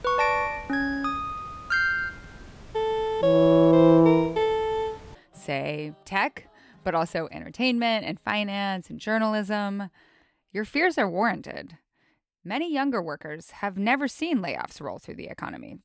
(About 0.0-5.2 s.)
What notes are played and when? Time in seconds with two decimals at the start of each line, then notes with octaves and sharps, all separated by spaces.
0.05 B4 C#6
0.18 D5 A5 A#6 D7
0.70 C#4 G#6
1.04 D#6
1.70 F6 G6 C7
2.75 A4
3.23 E3 C#5
3.73 C5
4.05 A#4
4.36 A4